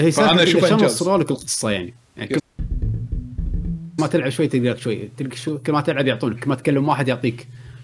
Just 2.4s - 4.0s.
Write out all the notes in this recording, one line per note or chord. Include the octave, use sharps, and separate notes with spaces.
C3
B2
A2
B2
B2
D3
C3
D3
E3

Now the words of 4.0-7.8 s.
ما تلعب شوي تقدر شوي. تلقى شو كل ما تلعب يعطونك كل ما تكلم واحد يعطيك.